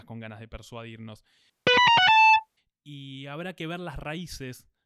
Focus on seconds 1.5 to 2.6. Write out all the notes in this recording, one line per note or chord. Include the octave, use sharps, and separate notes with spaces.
B4
B5
A#5
F#5
A5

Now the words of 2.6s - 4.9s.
y habrá que ver las raíces